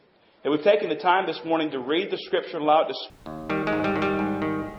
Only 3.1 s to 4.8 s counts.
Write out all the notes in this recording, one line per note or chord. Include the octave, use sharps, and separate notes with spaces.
D#2
D#3 G3
G#3
G#2
G3
D#3
G3
G#2
D#3